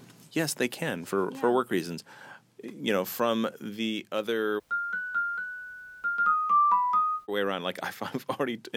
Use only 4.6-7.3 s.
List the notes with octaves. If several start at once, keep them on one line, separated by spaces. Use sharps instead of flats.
F6
F#6
F6
F#6
F6
F6
D#6
D6
B5
D#6